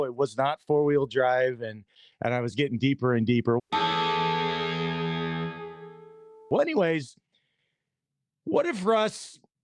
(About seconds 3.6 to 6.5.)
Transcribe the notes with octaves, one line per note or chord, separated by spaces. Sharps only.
E2 G#4 A4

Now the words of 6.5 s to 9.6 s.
Well, anyways, what if Russ